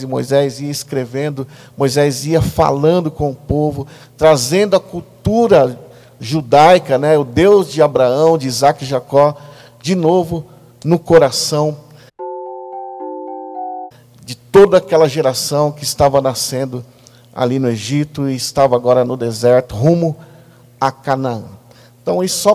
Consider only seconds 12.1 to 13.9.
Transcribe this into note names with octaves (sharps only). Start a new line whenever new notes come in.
F#4 C5 A5
G5
G5
D#4 F#4 C5 A5
G5
F#5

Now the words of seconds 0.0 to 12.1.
e Moisés ia escrevendo, Moisés ia falando com o povo, trazendo a cultura judaica, né, o Deus de Abraão, de Isaac e Jacó, de novo no coração